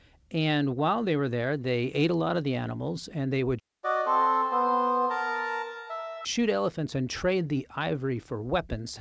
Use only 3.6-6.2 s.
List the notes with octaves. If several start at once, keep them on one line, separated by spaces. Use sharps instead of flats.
F#4 D5 D#5
C4 A4 C5
B3 C5
A#4 A5 A#5
E5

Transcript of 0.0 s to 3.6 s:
And while they were there, they ate a lot of the animals and they would